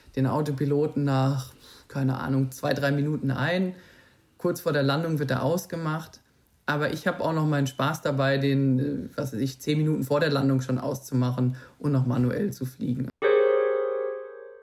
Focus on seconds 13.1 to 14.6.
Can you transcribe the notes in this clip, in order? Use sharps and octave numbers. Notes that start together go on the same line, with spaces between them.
G4 G#4 A#4 C5 C#5